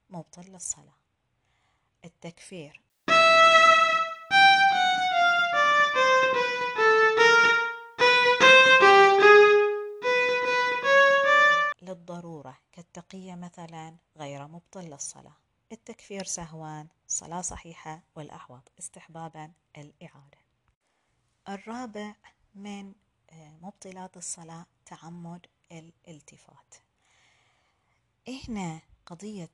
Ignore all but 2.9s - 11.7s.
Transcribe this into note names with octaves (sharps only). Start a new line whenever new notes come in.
E5
G5
F#5
F5
D5
C5
B4
A4
A#4
B4
C5
G4
G#4
B4
B4
C#5
D5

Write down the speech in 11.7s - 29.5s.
للضرورة كالتقية مثلا غير مبطل للصلاة. التكفير سهوان صلاة صحيحة والأحوط استحبابا الإعادة. الرابع من آه، مبطلات الصلاة تعمد الالتفات. هنا قضية